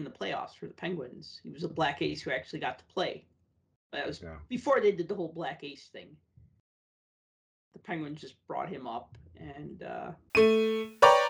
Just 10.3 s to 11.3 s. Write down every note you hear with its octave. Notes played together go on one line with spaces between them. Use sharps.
A3 D#7
B4 C#5 D5 G5 A#5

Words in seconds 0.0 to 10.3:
the playoffs for the Penguins. He was a black ace who actually got to play. That was Yeah. before they did the whole black ace thing. The Penguins just brought him up and uh,